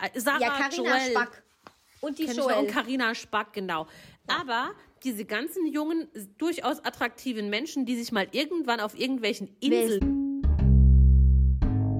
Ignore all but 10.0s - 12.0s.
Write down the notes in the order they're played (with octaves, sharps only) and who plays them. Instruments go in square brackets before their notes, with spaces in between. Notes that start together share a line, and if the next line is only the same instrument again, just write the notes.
[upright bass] C#4
D2
C2
G#1 D3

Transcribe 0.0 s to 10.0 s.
Äh, Sarah Ja, Carina Joel Spack. Und die noch, und Joel. Carina Spack, genau. Aber diese ganzen jungen, durchaus attraktiven Menschen, die sich mal irgendwann auf irgendwelchen Wer Inseln ist